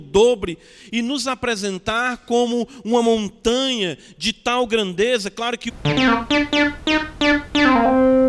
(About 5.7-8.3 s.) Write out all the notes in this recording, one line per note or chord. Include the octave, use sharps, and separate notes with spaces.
D3
C4
A#3
D4
D4
D#4
D4
D4
C4
A#3
C4